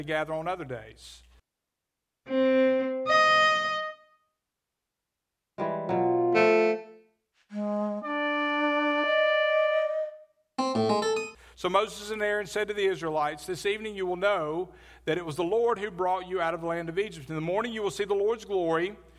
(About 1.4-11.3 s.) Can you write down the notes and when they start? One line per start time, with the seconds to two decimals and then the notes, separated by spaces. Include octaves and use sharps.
2.29 C4
3.08 D#5
5.58 E3 G3 G#3
5.89 B2 F#3 F4
6.35 F3 A3
7.51 G#3
8.04 D4 D5
9.06 D#5
10.59 C4
10.75 A2
10.89 G#3
11.02 A4
11.17 D#6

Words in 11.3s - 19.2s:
So Moses and Aaron said to the Israelites, This evening you will know that it was the Lord who brought you out of the land of Egypt. In the morning you will see the Lord's glory